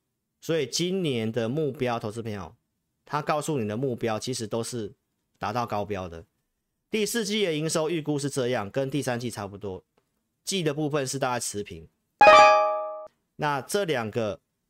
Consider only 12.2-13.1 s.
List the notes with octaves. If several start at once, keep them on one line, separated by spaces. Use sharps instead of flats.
G#5
D#5
D6
G#5